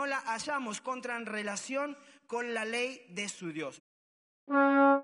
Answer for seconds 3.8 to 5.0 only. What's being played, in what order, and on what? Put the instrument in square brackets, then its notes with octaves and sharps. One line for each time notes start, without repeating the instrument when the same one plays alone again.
[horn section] C#4